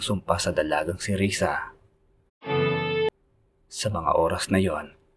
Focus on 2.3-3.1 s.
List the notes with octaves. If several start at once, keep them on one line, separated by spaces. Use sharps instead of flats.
F#2 C#3 E3 B3 A4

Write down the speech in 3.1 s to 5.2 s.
Sa mga oras na yon,